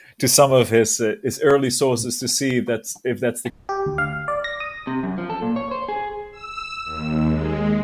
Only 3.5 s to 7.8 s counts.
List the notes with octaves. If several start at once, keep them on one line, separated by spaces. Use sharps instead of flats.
G4
D2
F5
D5
A#6
D#6
C3
F#2
F3
A4
A#2
C#5
C5
G#4
E6
D#2
G#3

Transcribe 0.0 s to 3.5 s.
to some of his uh, his early sources to see if that's if that's the